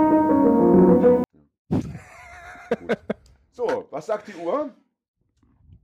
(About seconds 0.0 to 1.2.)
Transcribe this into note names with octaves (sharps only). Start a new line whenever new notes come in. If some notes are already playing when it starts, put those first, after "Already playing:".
Already playing: D#4
D#4
C#4
A#3
F3
F#3
B3
B3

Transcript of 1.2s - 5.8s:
Ja. Gut. So, was sagt die Uhr?